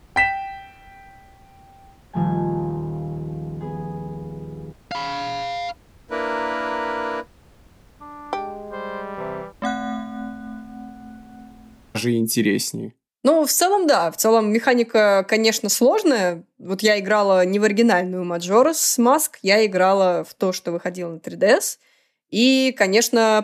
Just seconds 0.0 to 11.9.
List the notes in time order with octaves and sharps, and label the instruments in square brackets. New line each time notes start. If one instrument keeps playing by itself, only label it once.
[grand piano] G5 B6 E7
[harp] D#1 F3 A3 G#5
B3 G#4
[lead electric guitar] F5 B5
[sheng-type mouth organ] A#3 D4 E4 A#4 B4
[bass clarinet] D4
[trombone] G#3 [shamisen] G4
[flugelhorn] G3 [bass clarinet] C5
[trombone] C3 [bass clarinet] E3
[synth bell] A3 C4 F#5 F#6